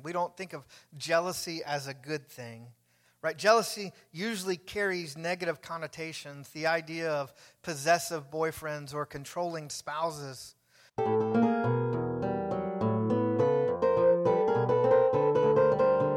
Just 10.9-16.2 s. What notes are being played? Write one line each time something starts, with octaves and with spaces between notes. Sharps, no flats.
G4 A4
A2
G4 A4
A#3
G#4 A#4
B2
E2
G3
F#3
A2
B3
C#3 A4 B4
F2
A#4 C5
F3
G3 A4 B4
G#4 A#4
B2
A4 B4
C4
A#4 C5
D3 A4 B4
A4 B4
D2
A#4 C5
G3
A#4 C5
D3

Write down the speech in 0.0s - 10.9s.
We don't think of jealousy as a good thing. Right? Jealousy usually carries negative connotations, the idea of possessive boyfriends or controlling spouses,